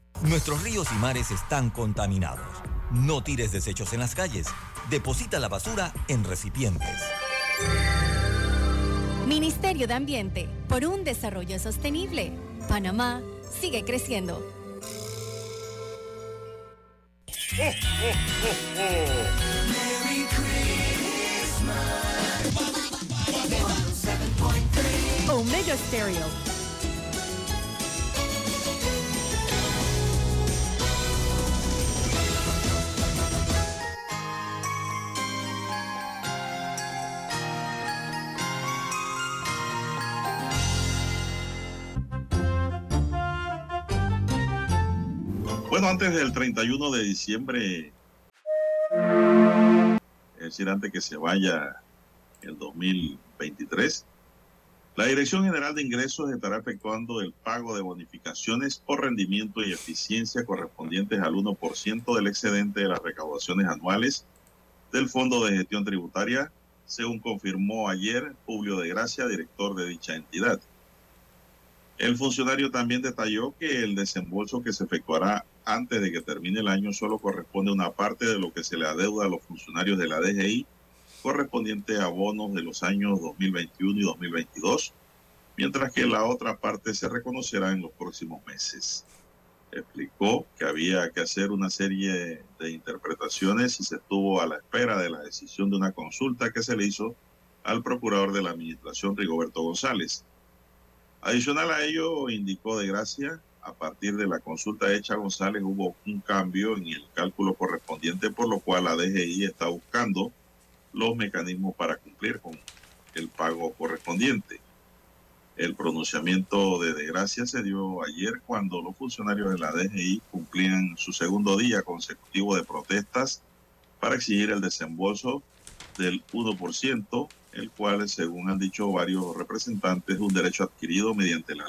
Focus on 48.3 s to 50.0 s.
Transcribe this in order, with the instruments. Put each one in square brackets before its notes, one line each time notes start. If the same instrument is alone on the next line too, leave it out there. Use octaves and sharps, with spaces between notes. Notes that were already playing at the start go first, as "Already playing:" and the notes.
[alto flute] D#5
[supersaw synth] F3 A3 [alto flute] D#5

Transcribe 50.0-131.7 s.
es decir, antes que se vaya el 2023, la Dirección General de Ingresos estará efectuando el pago de bonificaciones por rendimiento y eficiencia correspondientes al 1% del excedente de las recaudaciones anuales del Fondo de Gestión Tributaria, según confirmó ayer Publio de Gracia, director de dicha entidad. El funcionario también detalló que el desembolso que se efectuará antes de que termine el año solo corresponde una parte de lo que se le adeuda a los funcionarios de la DGI correspondiente a bonos de los años 2021 y 2022, mientras que la otra parte se reconocerá en los próximos meses. Explicó que había que hacer una serie de interpretaciones y se estuvo a la espera de la decisión de una consulta que se le hizo al procurador de la Administración, Rigoberto González. Adicional a ello, indicó de gracia, a partir de la consulta hecha González hubo un cambio en el cálculo correspondiente, por lo cual la DGI está buscando los mecanismos para cumplir con el pago correspondiente. El pronunciamiento de desgracia se dio ayer cuando los funcionarios de la DGI cumplían su segundo día consecutivo de protestas para exigir el desembolso del 1%, el cual, según han dicho varios representantes, es un derecho adquirido mediante la